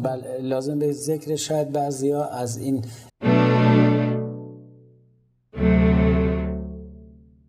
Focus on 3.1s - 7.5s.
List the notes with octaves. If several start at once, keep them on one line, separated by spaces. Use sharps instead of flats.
B2 F#3 A3 D4
D2 C3 F#3 A3